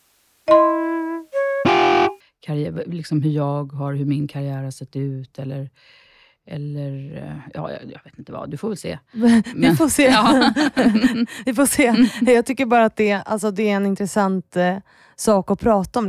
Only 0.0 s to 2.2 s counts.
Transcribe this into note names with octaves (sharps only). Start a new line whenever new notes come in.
E4 D#5 C6
C#5
F4 G4 G#5